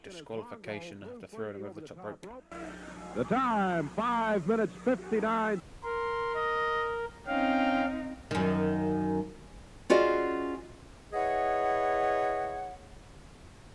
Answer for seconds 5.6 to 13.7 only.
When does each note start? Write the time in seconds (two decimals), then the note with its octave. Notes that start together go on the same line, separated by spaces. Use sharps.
5.84 A#4 C6
6.35 D#5
7.27 C4 C#4 D#4 F5 G5
8.31 F#2 D#3
9.90 C#4 F4 F#4 G#4 D5 D#5
11.13 E4 G#4 B4 C#5 D#5 F#5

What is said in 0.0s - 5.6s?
disqualification as disqualification Mongol after throwing him over the top rope. The time, 5 minutes 59